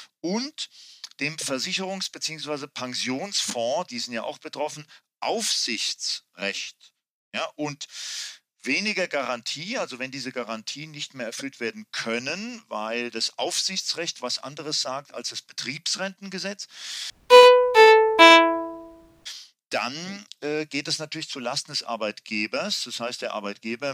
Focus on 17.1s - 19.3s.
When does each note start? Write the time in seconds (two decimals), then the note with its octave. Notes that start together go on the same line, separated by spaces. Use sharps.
17.31 B4
17.76 A4
18.19 E4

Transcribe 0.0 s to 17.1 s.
und dem Versicherungs- bzw. Pensionsfonds, die sind ja auch betroffen, Aufsichtsrecht. Ja, und weniger Garantie, also wenn diese Garantien nicht mehr erfüllt werden können, weil das Aufsichtsrecht was anderes sagt als das Betriebsrentengesetz,